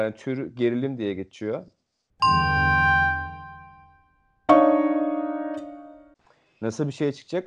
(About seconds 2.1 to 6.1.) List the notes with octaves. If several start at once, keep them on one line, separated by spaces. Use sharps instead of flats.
E2 G2 D3 G5 C6
D4 D#4 C#5 D#5 F5 C#6